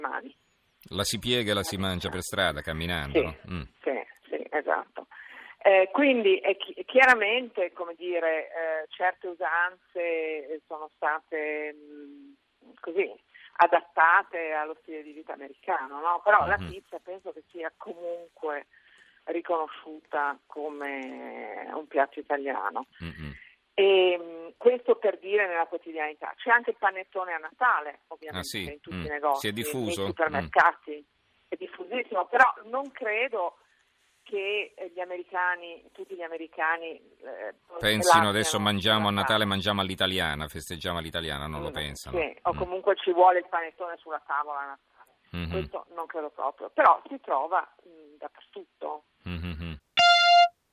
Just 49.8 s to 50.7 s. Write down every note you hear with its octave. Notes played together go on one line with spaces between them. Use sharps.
F5